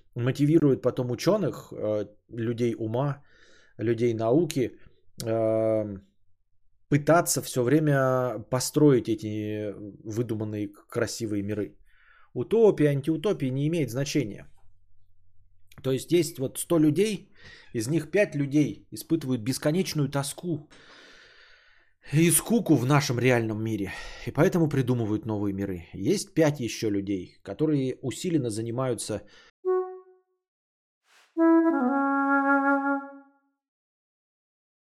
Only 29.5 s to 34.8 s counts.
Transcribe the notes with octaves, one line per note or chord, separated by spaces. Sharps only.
F#4
E4
E4
C#4
B3
C#4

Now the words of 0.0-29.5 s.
мотивируют потом ученых, э, людей ума, людей науки, э, пытаться все время построить эти выдуманные красивые миры. Утопия, антиутопия не имеет значения. То есть есть вот 100 людей, из них 5 людей испытывают бесконечную тоску и скуку в нашем реальном мире. И поэтому придумывают новые миры. Есть 5 еще людей, которые усиленно занимаются